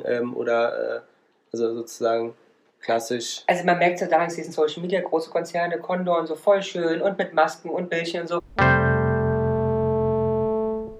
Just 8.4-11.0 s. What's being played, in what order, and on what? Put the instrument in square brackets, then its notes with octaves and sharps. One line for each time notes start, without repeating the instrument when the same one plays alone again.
[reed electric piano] F2 C3 G6 [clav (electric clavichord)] G3 C5 [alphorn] A3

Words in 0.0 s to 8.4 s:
ähm, oder äh, also sozusagen klassisch. Also man merkt ja daran, es sind Social Media, große Konzerne, Condor und so voll schön und mit Masken und Bildchen und so.